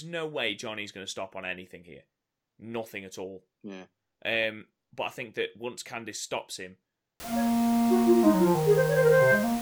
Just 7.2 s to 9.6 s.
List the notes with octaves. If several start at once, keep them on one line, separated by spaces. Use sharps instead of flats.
A#3 F5
C#5
F#4
F4
G#3 D#4
F#3 F4
F3
D#3
G#4
C5
C#5
C5
A#4
C5
C3
G#3
A#3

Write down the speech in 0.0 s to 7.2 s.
no way Johnny's going to stop on anything here. Nothing at all. Yeah. Um, but I think that once Candice stops him,